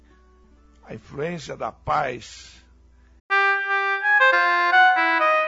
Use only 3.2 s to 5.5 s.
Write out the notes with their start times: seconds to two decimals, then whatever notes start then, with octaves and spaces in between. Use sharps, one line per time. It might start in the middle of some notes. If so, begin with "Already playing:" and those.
3.31 G4
3.68 G4
4.03 G#5
4.20 C5
4.33 F4
4.73 F#5
4.97 E4
5.20 D#5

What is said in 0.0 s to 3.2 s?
a influência da paz